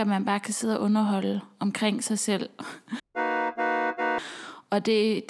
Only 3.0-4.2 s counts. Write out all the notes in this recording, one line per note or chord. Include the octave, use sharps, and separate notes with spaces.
A#3 D#4 F#4 B4 F5
A#3 D#4 F#4 B4 F5
A#3 D#4 F#4 B4 F5